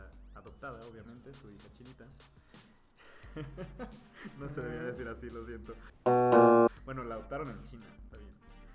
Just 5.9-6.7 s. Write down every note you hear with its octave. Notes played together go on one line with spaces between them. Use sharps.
B2
A#2